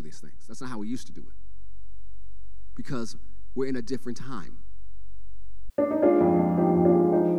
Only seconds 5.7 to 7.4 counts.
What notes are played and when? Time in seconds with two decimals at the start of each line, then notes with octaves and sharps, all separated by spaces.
5.78 D4
5.91 D#4
6.02 G#3 D4 F4
6.21 F2
6.39 F2
6.57 F3 D#4 G4
6.75 F2
6.85 D4 F4
6.94 G#3
7.12 F3 D#4